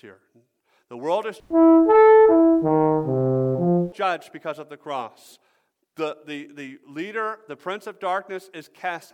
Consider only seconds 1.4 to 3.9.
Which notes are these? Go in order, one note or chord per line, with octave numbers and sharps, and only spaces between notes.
E4
A4
E4
D#3
C3
F3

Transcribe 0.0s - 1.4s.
here the world is